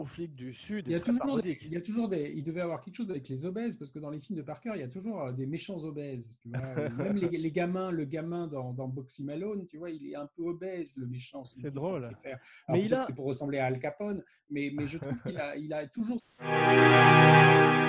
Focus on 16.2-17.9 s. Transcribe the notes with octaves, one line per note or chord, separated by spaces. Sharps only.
B2 D#3 G4 G#5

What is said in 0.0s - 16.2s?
flic du Sud. Il y, a toujours des, il y a toujours des. Il devait avoir quelque chose avec les obèses, parce que dans les films de Parker, il y a toujours des méchants obèses. Tu vois. Même les, gamins, le gamin dans, dans Boxy Malone, tu vois, il est un peu obèse, le méchant. C'est drôle. mais il a... c'est pour ressembler à Al Capone, mais, mais je trouve qu'il a, il a toujours